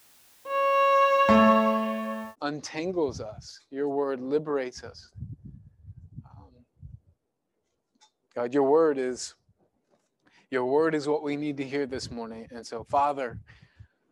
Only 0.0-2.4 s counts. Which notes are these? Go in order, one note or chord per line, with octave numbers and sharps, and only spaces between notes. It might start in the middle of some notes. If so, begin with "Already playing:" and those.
C#5
A3